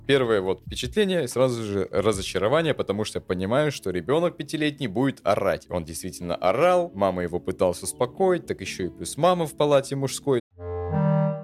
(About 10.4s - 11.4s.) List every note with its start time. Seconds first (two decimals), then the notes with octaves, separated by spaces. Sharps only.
10.54 F2
10.90 D#3 G3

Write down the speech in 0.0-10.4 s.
Первое вот впечатление сразу же разочарование, потому что я понимаю, что ребенок пятилетний будет орать. Он действительно орал, мама его пыталась успокоить, так еще и плюс мама в палате мужской,